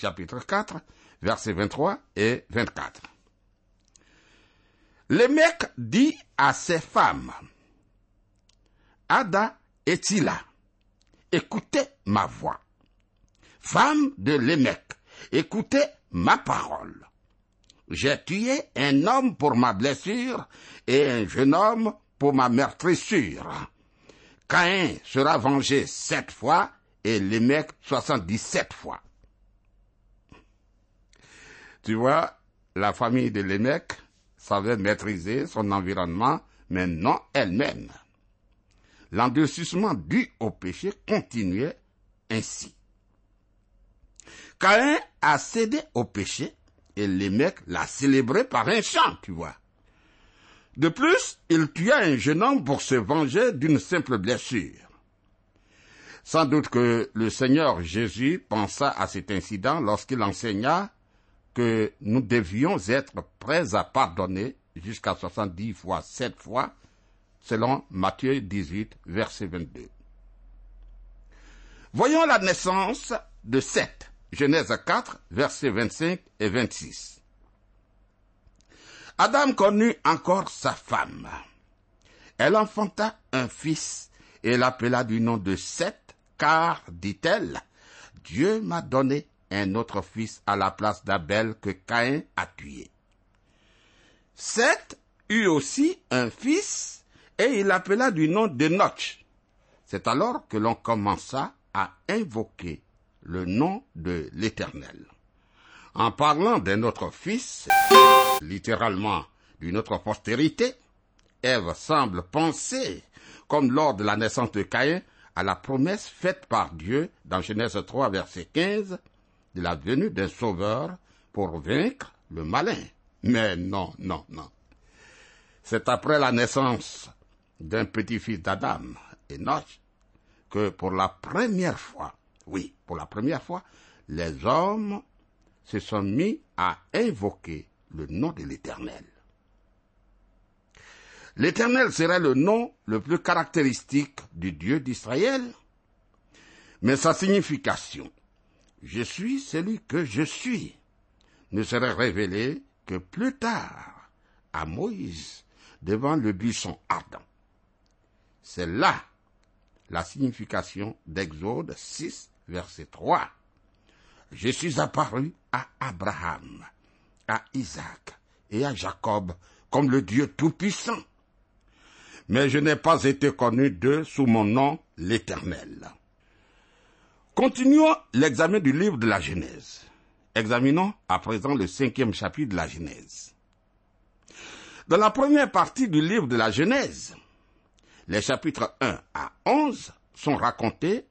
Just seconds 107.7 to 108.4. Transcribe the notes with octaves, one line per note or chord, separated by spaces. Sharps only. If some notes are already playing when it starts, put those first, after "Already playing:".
Already playing: G5
G4 C5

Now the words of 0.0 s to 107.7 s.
chapitre 4, versets 23 et 24. Lémec dit à ses femmes, Ada et Tila, écoutez ma voix. Femme de Lémec, écoutez ma parole. J'ai tué un homme pour ma blessure et un jeune homme pour ma meurtrissure. Caïn sera vengé sept fois et Lémec soixante-dix-sept fois. Tu vois, la famille de Lémec savait maîtriser son environnement, mais non elle-même. L'endurcissement dû au péché continuait ainsi. Caïn a cédé au péché et les mecs l'a célébré par un chant, tu vois. De plus, il tua un jeune homme pour se venger d'une simple blessure. Sans doute que le Seigneur Jésus pensa à cet incident lorsqu'il enseigna que nous devions être prêts à pardonner jusqu'à 70 fois, 7 fois, selon Matthieu 18, verset 22. Voyons la naissance de Seth, Genèse 4, versets 25 et 26. Adam connut encore sa femme. Elle enfanta un fils et l'appela du nom de Seth, car, dit-elle, Dieu m'a donné un autre fils à la place d'Abel que Caïn a tué. Seth eut aussi un fils et il l'appela du nom de Notch. C'est alors que l'on commença à invoquer le nom de l'Éternel. En parlant d'un autre fils,